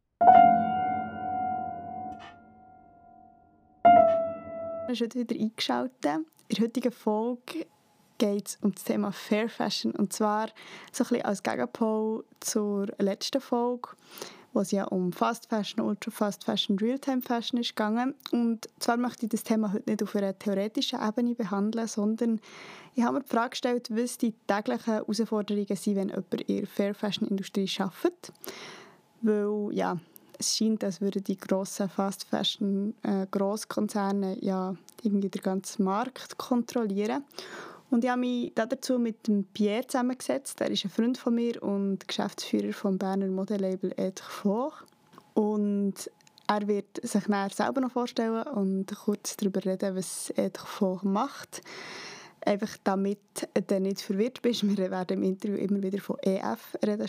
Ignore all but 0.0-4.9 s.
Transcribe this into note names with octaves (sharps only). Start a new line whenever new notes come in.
F5
F#5
F5
F5
E5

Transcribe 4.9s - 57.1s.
dass ihr wieder eingeschaltet. In der heutigen Folge geht es um das Thema Fair Fashion und zwar so ein bisschen als Gegenpol zur letzten Folge wo es ja um Fast Fashion, Ultra Fast Fashion, Realtime Fashion ist gegangen. Und zwar möchte ich das Thema heute nicht auf einer theoretischen Ebene behandeln, sondern ich habe mir die Frage gestellt, was die täglichen Herausforderungen sind, wenn jemand in der Fair Fashion Industrie arbeitet. Weil, ja, es scheint, als würden die grossen Fast Fashion äh, Grosskonzerne ja irgendwie den ganzen Markt kontrollieren. Und ich habe mich dazu mit dem Pierre zusammengesetzt. Er ist ein Freund von mir und Geschäftsführer vom Berner Modelabel Foch. Und er wird sich nachher selber noch vorstellen und kurz darüber reden, was Foch macht. Einfach damit du nicht verwirrt bist. Wir werden im Interview immer wieder von EF reden